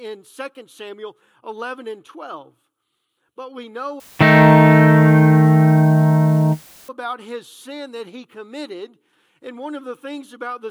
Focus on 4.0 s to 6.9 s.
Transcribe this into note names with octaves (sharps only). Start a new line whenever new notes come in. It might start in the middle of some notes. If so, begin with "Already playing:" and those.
D#3 A3 D#4